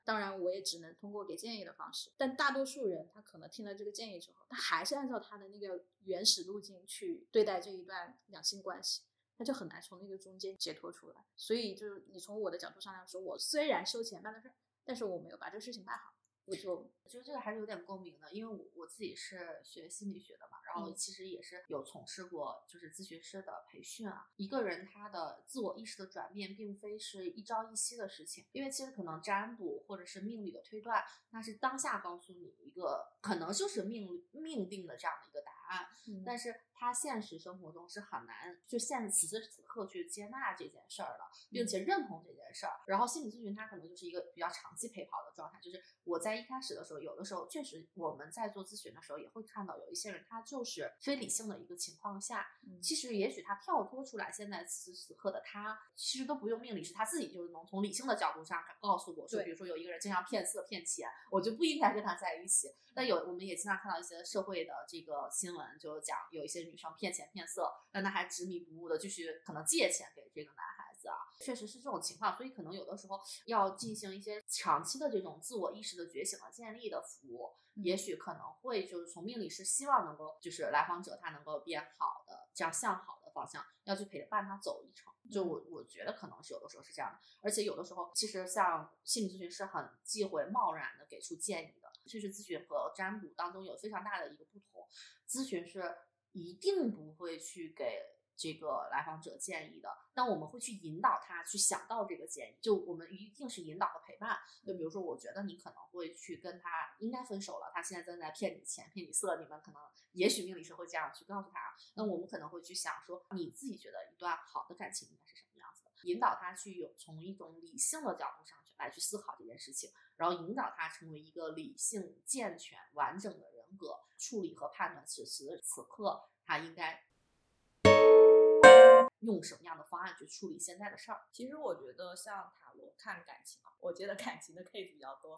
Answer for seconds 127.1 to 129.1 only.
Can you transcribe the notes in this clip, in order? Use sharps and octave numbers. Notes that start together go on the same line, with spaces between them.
D#4 A4 C#5
A#3 C5 D5 F#5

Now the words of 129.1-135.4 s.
用什么样的方案去处理现在的事儿？其实我觉得像塔罗看感情啊，我觉得感情的 case 比较多。